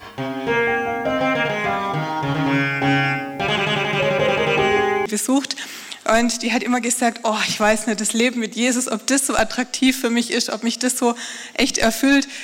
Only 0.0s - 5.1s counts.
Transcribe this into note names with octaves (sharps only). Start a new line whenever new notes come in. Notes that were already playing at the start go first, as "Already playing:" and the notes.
C3
A#3 A#4
G5
F5
C4 D#5
C4
A#3
A#3
G#3
G3 F5
D#3
C#3
D#3
C#3
C#3 G5
G3 F5
G#3
G3
G#3
G3
G#3
G3
G#3 C#5
G3
G#3 C5
G3
G#3 A#4
G3
G#3 G4
G#4
G4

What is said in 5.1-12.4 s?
besucht und die hat immer gesagt, oh, ich weiß nicht, das Leben mit Jesus, ob das so attraktiv für mich ist, ob mich das so echt erfüllt.